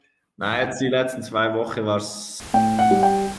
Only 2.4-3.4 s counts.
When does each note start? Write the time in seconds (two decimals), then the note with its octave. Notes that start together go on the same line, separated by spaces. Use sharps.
2.54 A2 G5
2.79 F#5
2.91 G3
3.03 G5